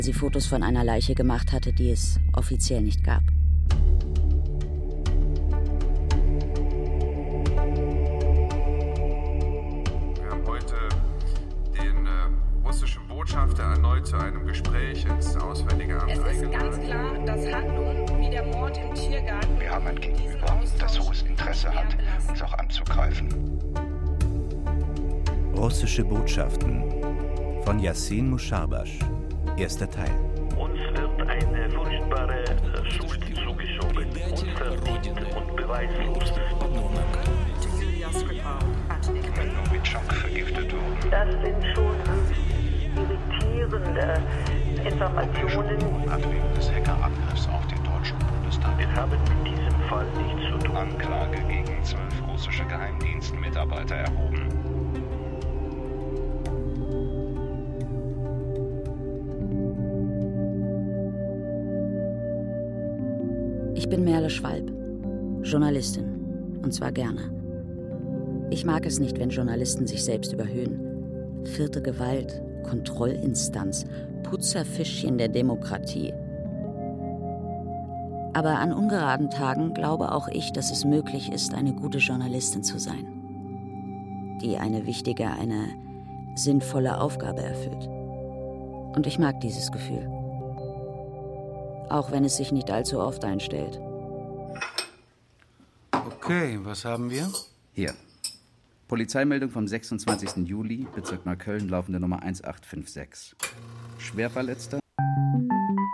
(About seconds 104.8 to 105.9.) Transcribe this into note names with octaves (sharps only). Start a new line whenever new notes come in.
C#3 G5
C#3
B3
G3 A5
G3
B5